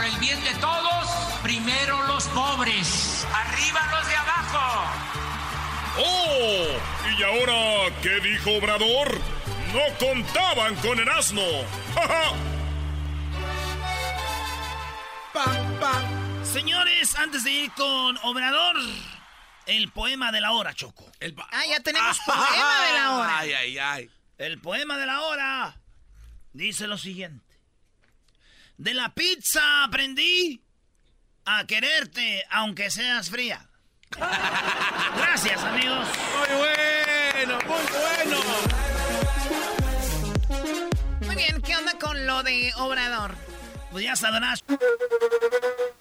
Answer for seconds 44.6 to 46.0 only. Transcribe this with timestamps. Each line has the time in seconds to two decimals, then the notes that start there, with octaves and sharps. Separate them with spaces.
44.69 C#4
44.81 B4
44.88 A#4
45.00 B4
45.10 A#4
45.21 A#4
45.31 A#4
45.41 A#4
45.51 B4
45.62 B4
45.78 B4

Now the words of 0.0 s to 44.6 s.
el bien de todos, primero los pobres, arriba los de abajo. ¡Oh! ¿Y ahora qué dijo Obrador? No contaban con el asno. ¡Pam, pam! Señores, antes de ir con Obrador, el poema de la hora, Choco. ah, ya tenemos poema de la hora. Ay, ay, ay. El poema de la hora dice lo siguiente. De la pizza aprendí a quererte aunque seas fría. Gracias, amigos. Muy bueno, muy bueno. Muy bien, ¿qué onda con lo de Obrador? Pues ya sabrás,